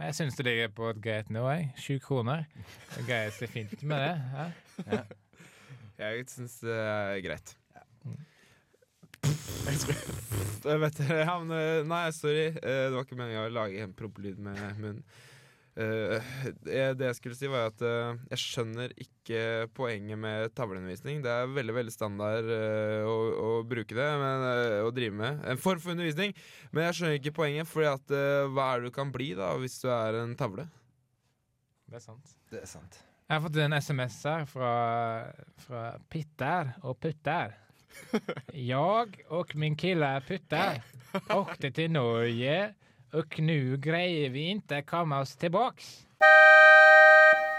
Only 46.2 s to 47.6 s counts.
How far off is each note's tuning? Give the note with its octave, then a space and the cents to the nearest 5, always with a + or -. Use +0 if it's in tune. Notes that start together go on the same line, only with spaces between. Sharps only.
D#5 +0 G5 +0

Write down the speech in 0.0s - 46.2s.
Jeg syns det ligger på et greit nivå. Sju kroner. Det greies det fint med det. hæ? Jeg syns det er greit. Jeg vet det. Ja, nei, sorry. Eh, Det var ikke meningen å lage en prompelyd med munnen. Eh, det det jeg skulle si, var at eh, jeg skjønner ikke poenget med tavleundervisning. Det er veldig veldig standard eh, å, å bruke det, men, eh, å drive med. En form for undervisning. Men jeg skjønner ikke poenget, Fordi at eh, hva er det du kan bli da hvis du er en tavle? Det er sant. Det er sant. Jeg har fått en SMS her fra, fra Pitter og Putter. Jeg og min kille Putter åkte til Norge och nå greier vi ikke å komme oss tilbake.